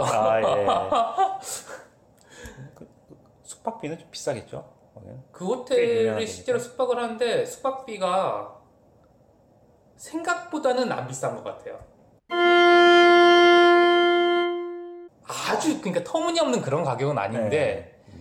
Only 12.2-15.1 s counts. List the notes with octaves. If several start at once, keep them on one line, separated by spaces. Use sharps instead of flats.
F4 C6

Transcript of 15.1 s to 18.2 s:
아주 그러니까 터무니없는 그런 가격은 아닌데